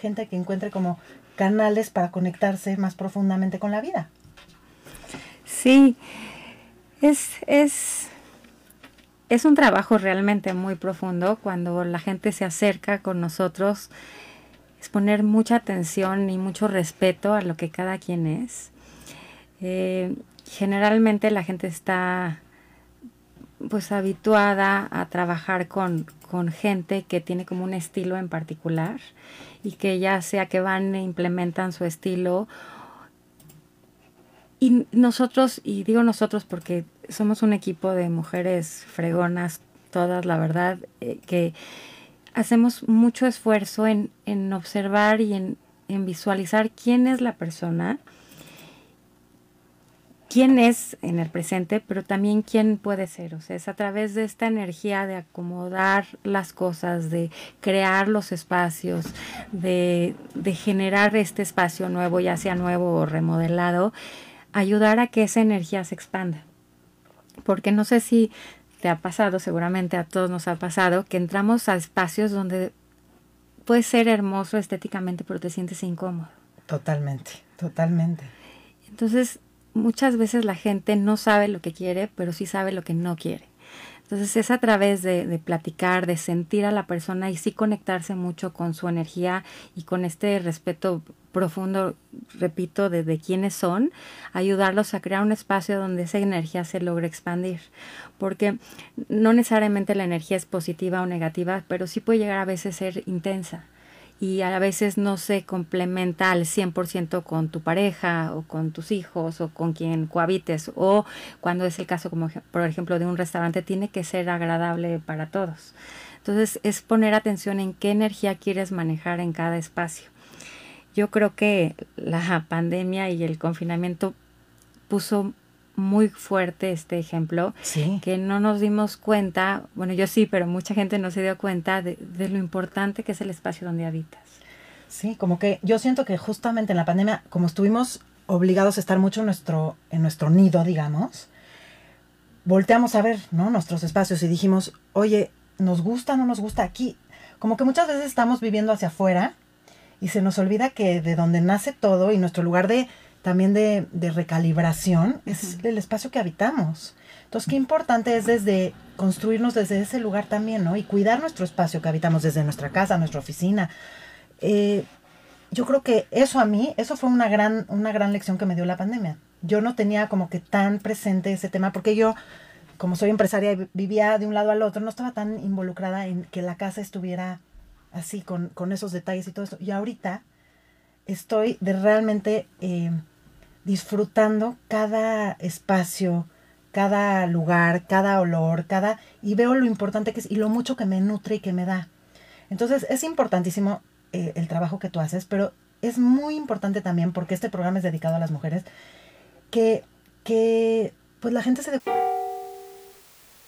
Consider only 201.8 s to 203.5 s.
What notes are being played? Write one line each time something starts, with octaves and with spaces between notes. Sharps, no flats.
G4 A#4 F#5